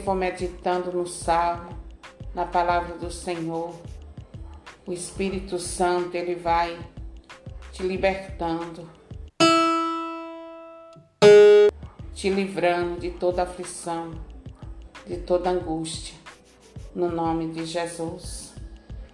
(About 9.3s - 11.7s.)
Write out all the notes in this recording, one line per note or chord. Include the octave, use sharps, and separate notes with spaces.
E4
G#3